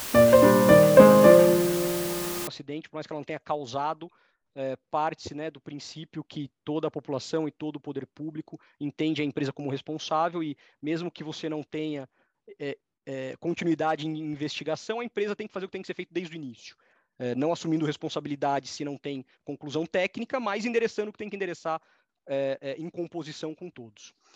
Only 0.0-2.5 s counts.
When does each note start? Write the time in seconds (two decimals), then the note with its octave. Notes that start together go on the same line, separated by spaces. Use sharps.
0.14 A#2 D5
0.33 C5
0.42 G3 D4
0.69 D#3 D5
0.97 G#3 C4 C5
1.24 F3 D5